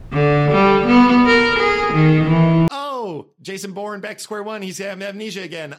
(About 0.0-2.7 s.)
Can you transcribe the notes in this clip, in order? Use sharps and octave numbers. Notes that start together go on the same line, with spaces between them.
D3
G3
B3
A#4
G#4
D#3
E3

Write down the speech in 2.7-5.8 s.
oh, Jason Bourne back to square one. He's having amnesia again.